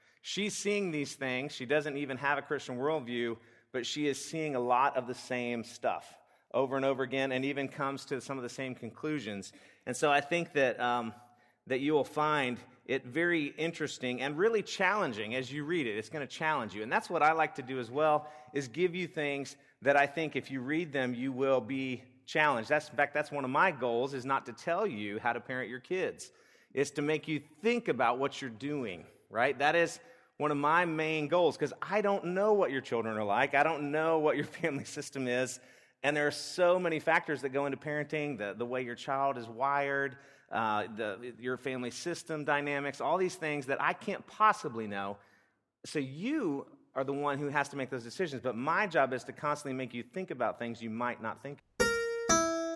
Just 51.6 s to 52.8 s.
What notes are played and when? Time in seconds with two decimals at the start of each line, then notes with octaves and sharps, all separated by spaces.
51.80 A#4
52.30 E4